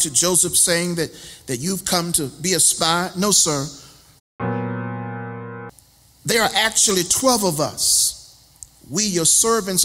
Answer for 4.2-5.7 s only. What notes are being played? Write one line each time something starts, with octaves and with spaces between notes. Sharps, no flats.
A#2 F#3 B3